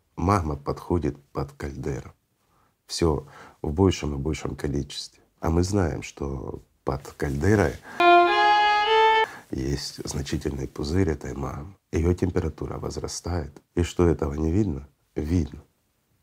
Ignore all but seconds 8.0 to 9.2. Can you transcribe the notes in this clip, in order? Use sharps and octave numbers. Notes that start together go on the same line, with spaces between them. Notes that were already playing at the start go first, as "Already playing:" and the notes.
Already playing: F4
G#4
A4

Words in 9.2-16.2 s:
есть значительный пузырь этой магмы. Ее температура возрастает. И что этого не видно? Видно.